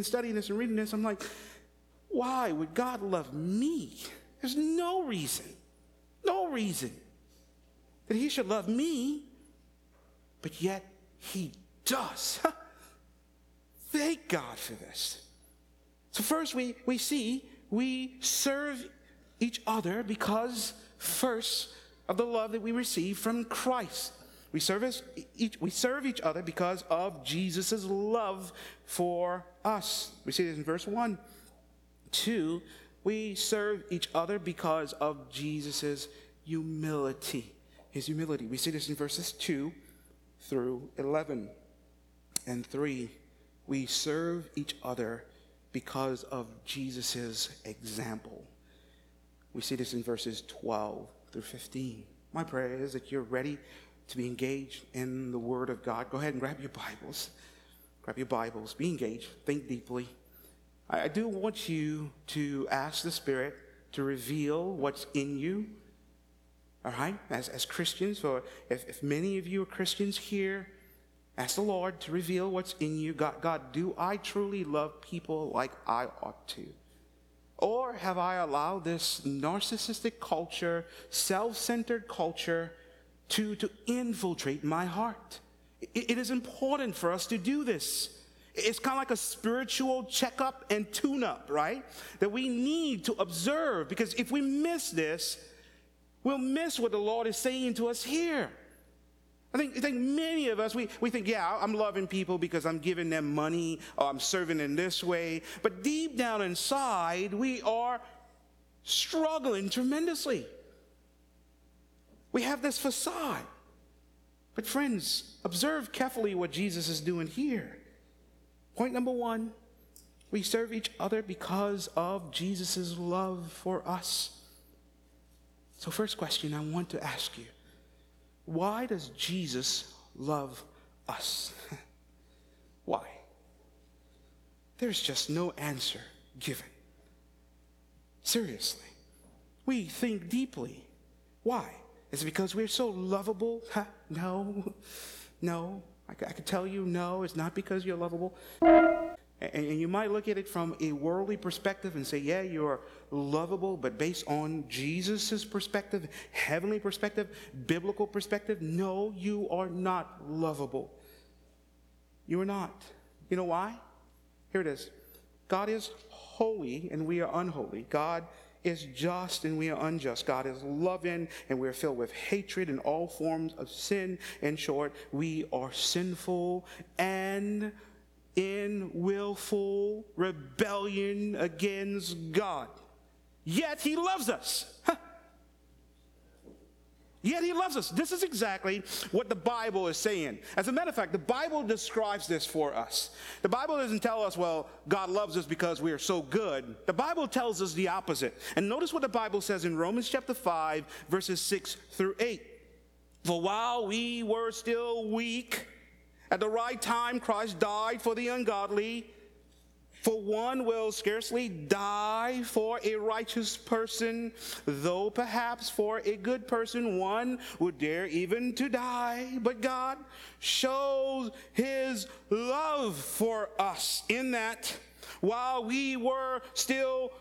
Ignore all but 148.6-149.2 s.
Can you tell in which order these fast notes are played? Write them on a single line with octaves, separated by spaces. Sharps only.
E4 F5 D#5